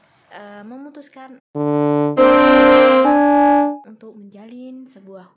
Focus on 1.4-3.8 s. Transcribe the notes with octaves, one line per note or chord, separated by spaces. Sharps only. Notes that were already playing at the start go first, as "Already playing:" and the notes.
D3
A#3 C4 D4 C5
D4 G#5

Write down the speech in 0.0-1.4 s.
uh, memutuskan